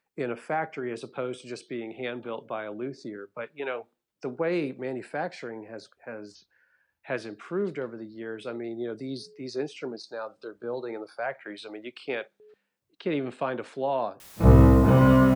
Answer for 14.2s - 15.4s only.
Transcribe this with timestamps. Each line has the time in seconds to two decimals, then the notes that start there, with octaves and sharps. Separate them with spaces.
14.38 C2 A2
14.85 C3 G3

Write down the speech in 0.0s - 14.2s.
in a factory as opposed to just being hand built by a luthier. But you know, the way manufacturing has has has improved over the years. I mean, you know, these these instruments now that they're building in the factories. I mean, you can't you can't even find a flaw.